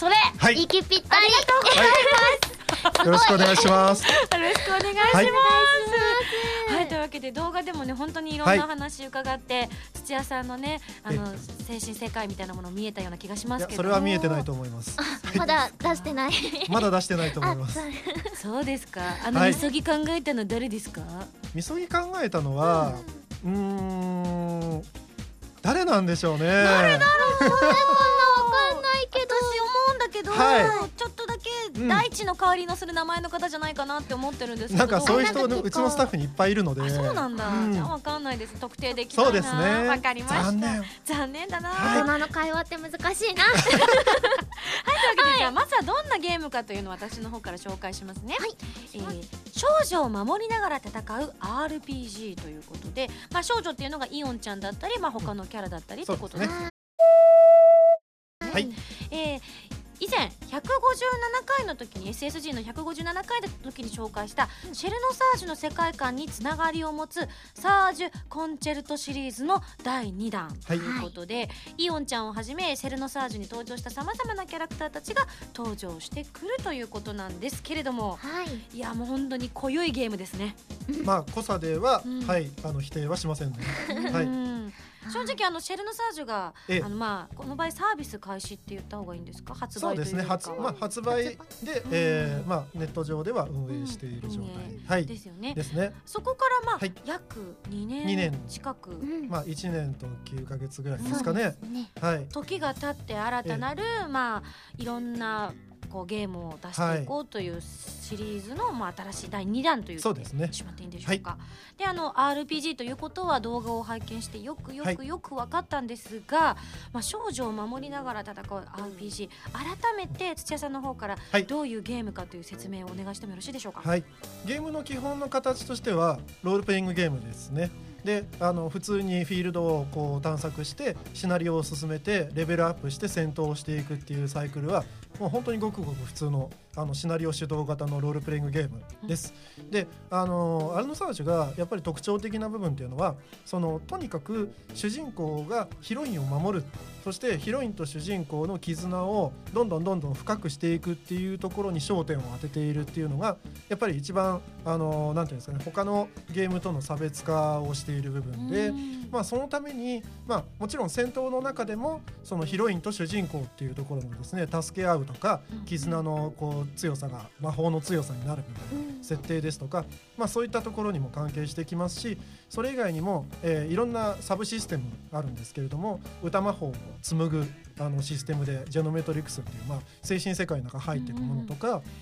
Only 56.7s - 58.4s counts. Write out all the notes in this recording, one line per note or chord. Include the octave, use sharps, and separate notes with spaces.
E5